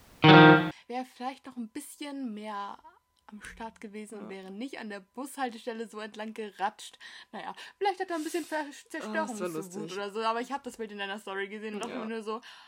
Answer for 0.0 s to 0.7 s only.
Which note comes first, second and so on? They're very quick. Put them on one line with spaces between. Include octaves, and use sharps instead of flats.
D#3 F#3 F3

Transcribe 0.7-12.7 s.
wäre er vielleicht noch ein bisschen mehr am Start gewesen ja. und wäre nicht an der Bushaltestelle so entlang geratscht. Naja, vielleicht hat er ein bisschen Zerstörungswut oh, oder so, aber ich habe das Bild in deiner Story gesehen und dachte ja. nur so,